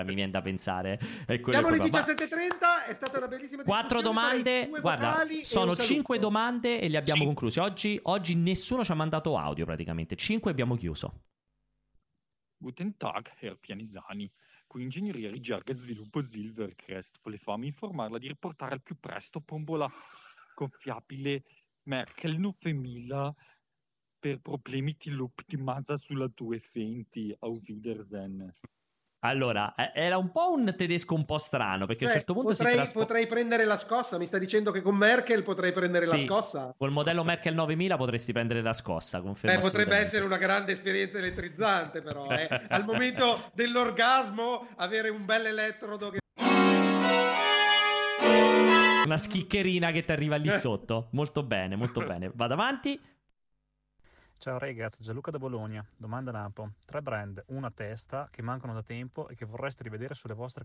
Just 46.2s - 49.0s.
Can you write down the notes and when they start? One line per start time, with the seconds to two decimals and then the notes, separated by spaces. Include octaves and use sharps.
46.40 G3 A#3 C4 C#4 D#4 F#4
47.02 B4 E5 F#5 A#5
47.35 G#4 D5
48.20 A3 D4 F#4 A#4 B4 D#5
48.68 A5 B5 C6 E6 G#6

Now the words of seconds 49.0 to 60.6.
Una schiccherina che ti arriva lì sotto. Molto bene, molto bene. Vado avanti. Ciao ragazzi, Gianluca da Bologna. Domanda Napo. Tre brand, una a testa, che mancano da tempo e che vorreste rivedere sulle vostre